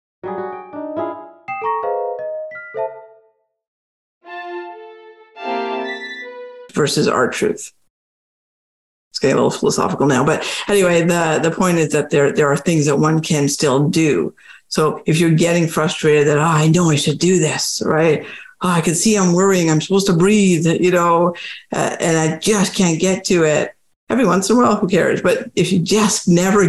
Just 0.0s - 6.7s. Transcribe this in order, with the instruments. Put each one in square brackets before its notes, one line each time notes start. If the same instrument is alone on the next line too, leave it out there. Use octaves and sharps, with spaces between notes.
[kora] F#3 G3 G#4
F#4
G5
D4 D#4
E4 F4 G#4 F5
[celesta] G5 D#6 C7 E7
A4 G#5 A#5 C#6 A#6
G#4 B4 C5 D#5 F5 A#5
D#5
F6 B6
A4 C5 E5 A5
[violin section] F4 A5
A4
A#3 C4 E4 G4 F5 A5
A6 B6
B4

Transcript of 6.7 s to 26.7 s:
versus our truth it's getting a little philosophical now, but anyway, the the point is that there there are things that one can still do. So if you're getting frustrated that oh, I know I should do this, right? Oh, I can see I'm worrying. I'm supposed to breathe, you know, uh, and I just can't get to it. Every once in a while, who cares? But if you just never